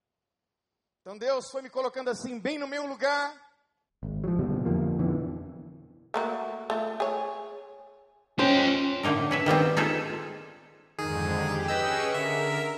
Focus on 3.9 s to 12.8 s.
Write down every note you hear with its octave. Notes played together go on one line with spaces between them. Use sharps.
G#1
F3 F#3
F#1 B2 D3 G3
F2 D3 F3 A#3
F2 B2 D3 E3
A3 A#3 F#4
A3 F4
G#4 C#5
C#4 F4 C5 G5
A2 D3 A#3 D#4 A#4
C#4 B4 E5
D#3 G3 B3 C4
D#4 F4 G#4 A4 B4
F2 G#2 D3 D#3 G#4
G4
C#4 G#4 B4 D#5 G5 E6 C#7
D3 A#4 E5